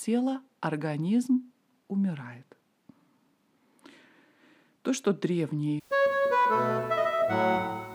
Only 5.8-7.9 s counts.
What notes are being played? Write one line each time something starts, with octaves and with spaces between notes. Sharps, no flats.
C#5
C#5
B4
B2 A3 A4
E5
D#5
E5
A2 F#3 F#5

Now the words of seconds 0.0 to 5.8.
тело, организм умирает. То, что древние